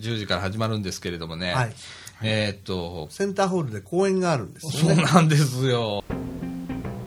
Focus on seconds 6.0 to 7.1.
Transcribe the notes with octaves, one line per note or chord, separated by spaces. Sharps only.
E1 A#1 C4
F3 C4
A#1 D#3 C4
B1 A#2 G3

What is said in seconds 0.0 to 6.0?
10時から始まるんですけれどもね、はい えーっと、センターホールで公演があるんですそうよね。なんですよ。